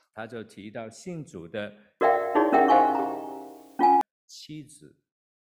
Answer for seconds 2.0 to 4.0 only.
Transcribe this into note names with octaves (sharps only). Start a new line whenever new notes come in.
F#4 A#4 D5 E5 F5 G5
D#4 E4 F#4 G#4 C#5 D5
C#4 G4 A#4 E5 F#5 G5
C5 D#5 F5 G#5 C6 C#6
G4 A#5
C#4 F4 F#5 G#5